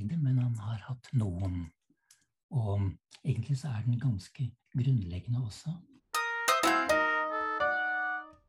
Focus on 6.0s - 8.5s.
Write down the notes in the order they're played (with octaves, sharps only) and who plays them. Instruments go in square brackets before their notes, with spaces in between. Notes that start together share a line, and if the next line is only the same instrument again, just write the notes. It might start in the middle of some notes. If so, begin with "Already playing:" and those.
[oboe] A#4 [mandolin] D#6
[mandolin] C5 E5 D#6
[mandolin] C4 F5 G6 [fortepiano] E4 F#5 [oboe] G#5
[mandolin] D#4 [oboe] A#4 [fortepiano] D#5
[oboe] A4
[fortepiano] D5 [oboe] F#5